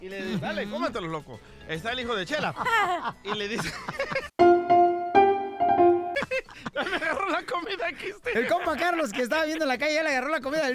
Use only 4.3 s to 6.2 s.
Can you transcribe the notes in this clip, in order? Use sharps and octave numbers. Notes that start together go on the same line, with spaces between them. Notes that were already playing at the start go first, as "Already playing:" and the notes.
F4 F5
F4 F5
G4 G5
F5
G5
F4 F5